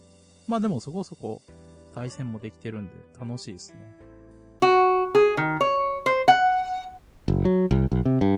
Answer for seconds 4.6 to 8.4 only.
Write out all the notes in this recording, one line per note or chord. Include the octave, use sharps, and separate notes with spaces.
F#4
G#4
D#3
C#5
C5
F#5
F#1
F#3
C2
B1
C3
G2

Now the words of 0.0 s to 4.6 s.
まあでもそこそこ対戦もできてるんで楽しいですね。